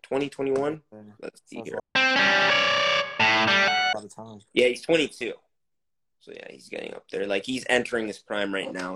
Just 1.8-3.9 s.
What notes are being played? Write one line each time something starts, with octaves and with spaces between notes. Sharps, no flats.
C4
G3 C#4
C#5 D5
A2
G3
F#5